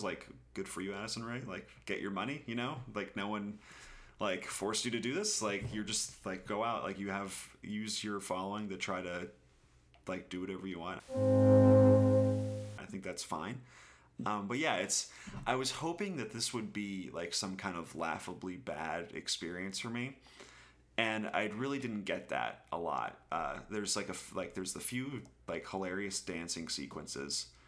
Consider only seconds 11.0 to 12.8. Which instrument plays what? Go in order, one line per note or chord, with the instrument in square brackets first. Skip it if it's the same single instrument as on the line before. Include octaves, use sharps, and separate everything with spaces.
[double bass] G#2 C4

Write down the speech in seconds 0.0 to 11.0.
Like, good for you, Addison Rae. Like, get your money. You know, like no one like forced you to do this. Like, you're just like go out. Like, you have use your following to try to like do whatever you want.